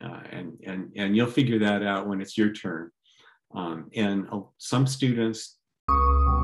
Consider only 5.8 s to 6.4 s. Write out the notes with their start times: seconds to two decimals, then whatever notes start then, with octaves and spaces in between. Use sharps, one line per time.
5.88 C#2 C#6 D#6
6.26 B2 G3